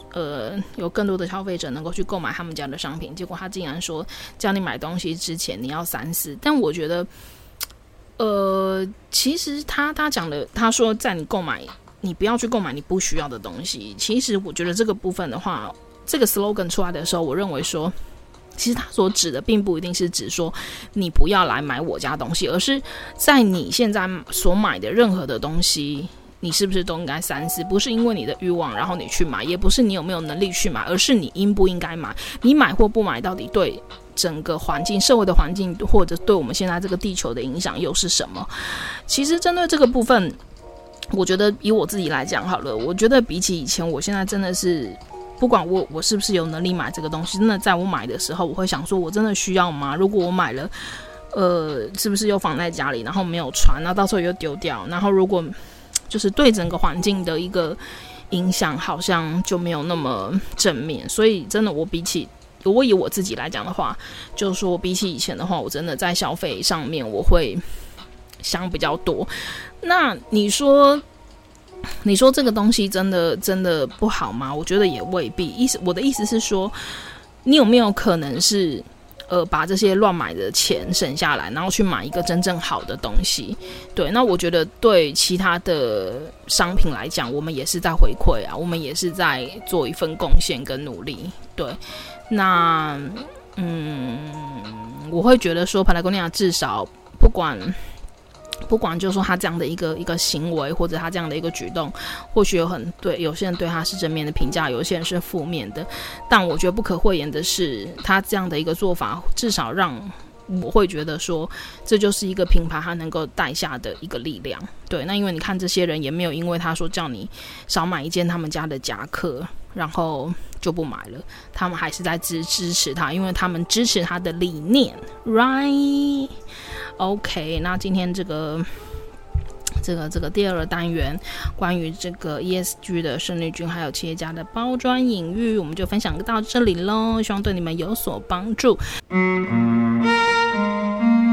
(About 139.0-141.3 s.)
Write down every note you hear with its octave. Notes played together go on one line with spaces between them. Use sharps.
F#3
A#2
A#4
G#3
A#3